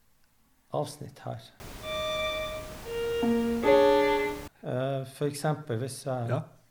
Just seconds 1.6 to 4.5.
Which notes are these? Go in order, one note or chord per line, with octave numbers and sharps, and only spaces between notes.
D#5 D6
A#4
A#3
D4 G#4 C#5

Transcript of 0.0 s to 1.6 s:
avsnitt her.